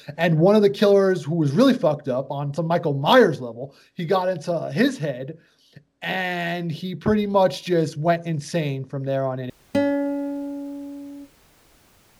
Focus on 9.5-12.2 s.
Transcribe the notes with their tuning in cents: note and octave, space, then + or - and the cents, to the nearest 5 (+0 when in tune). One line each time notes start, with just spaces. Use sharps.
C#4 +35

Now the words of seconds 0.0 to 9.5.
And one of the killers who was really fucked up on some Michael Myers level, he got into his head and he pretty much just went insane from there on in.